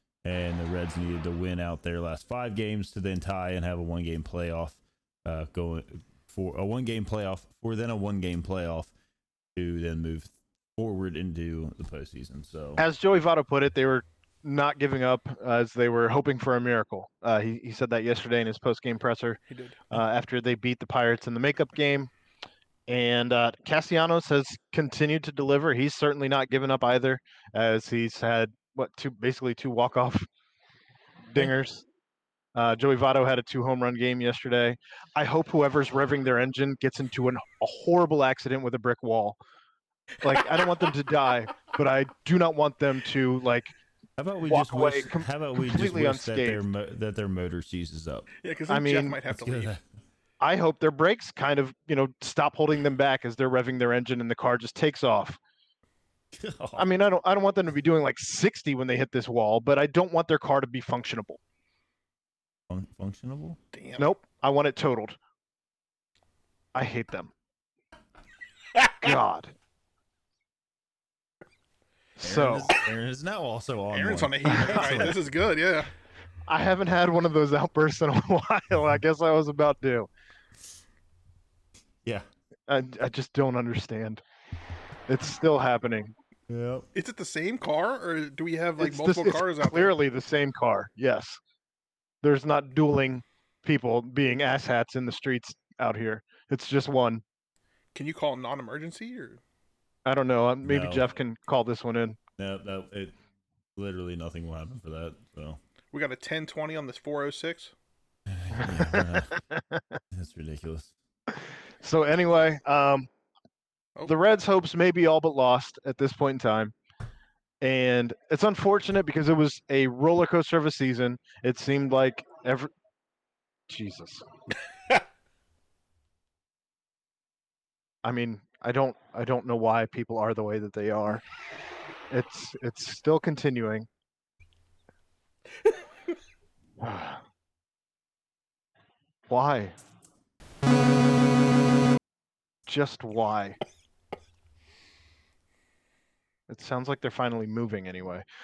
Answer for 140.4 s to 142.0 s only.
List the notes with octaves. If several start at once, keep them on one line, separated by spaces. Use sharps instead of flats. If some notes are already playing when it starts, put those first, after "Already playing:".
C#3 B3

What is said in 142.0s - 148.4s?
Just why? It sounds like they're finally moving anyway.